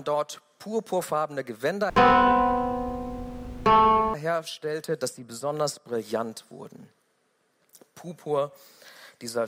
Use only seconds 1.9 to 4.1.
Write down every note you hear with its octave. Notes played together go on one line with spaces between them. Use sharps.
B3 C4
A3